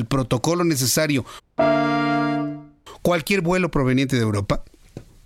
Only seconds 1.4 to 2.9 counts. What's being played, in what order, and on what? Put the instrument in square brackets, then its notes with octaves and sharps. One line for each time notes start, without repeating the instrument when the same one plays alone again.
[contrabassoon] D3 [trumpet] A#3 [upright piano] E5 [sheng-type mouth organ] F5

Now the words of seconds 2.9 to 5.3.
cualquier vuelo proveniente de Europa,